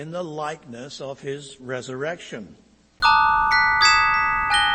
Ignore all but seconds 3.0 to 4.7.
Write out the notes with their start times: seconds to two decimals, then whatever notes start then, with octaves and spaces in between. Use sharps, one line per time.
3.02 A5 A#5 D6 D#6 F#6
3.51 F#6 B6 C#7
3.81 D#6 G#6 B6 C#7 E7
4.14 B6
4.50 G#5 F#6 A#6 G7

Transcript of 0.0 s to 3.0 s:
in the likeness of his resurrection.